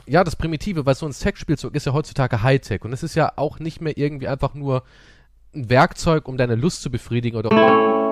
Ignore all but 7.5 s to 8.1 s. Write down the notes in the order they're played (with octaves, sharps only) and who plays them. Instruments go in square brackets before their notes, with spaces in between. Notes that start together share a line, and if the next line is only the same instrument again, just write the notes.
[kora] A3
E4
C4
C#4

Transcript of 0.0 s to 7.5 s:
ja, das Primitive, weil so ein Sexspielzeug ist ja heutzutage Hightech und es ist ja auch nicht mehr irgendwie einfach nur ein Werkzeug, um deine Lust zu befriedigen oder